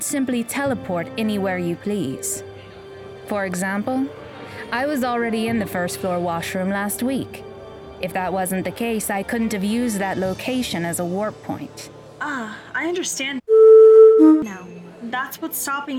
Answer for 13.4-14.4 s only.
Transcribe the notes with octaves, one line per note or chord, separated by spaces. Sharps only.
A4
D#4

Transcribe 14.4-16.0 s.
now. That's what's stopping